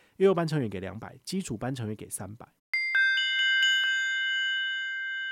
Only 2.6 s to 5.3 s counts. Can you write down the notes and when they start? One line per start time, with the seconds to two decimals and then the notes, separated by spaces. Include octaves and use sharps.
2.74 C7
2.95 G6
3.17 F#7
3.39 F#7
3.63 F#7
3.84 G6